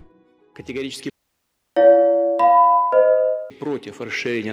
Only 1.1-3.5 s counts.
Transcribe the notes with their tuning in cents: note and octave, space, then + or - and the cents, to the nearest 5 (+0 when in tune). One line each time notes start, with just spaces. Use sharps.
E4 +45 C#5 +45 F5 +30
F5 +0 B5 +20
C5 -30 D#5 +0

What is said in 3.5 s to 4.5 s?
против расширения